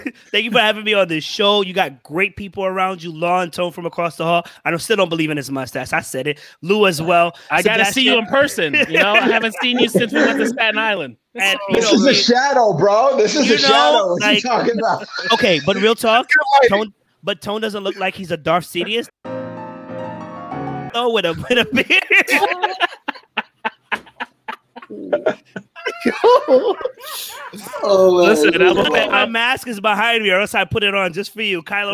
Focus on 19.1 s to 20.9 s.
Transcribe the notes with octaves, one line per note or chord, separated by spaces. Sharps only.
A#2 F3 C4 D#4 A#5
A5
A#2 F3 C4 D#4
A#5
A5
C#6
F5
D#2 C#3 F3 A#3 F#5
F#5